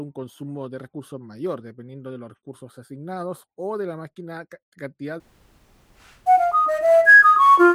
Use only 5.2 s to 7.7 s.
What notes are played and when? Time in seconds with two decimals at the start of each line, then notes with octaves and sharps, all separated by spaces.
6.27 F#5
6.39 F5
6.53 D#6
6.67 D#5
6.82 E5
7.06 G#6
7.24 D#6
7.38 C#6
7.59 F4